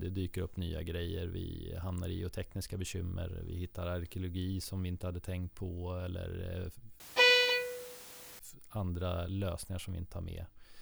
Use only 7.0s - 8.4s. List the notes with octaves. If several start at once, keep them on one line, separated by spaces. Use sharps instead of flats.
B4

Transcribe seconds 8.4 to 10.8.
andra lösningar som vi inte har med.